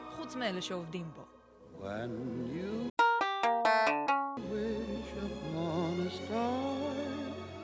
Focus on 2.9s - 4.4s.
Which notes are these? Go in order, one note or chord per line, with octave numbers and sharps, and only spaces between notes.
A#4
G4
A#3
A3
D3
C#4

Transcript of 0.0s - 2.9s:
חוץ מאלה שעובדים בו. When you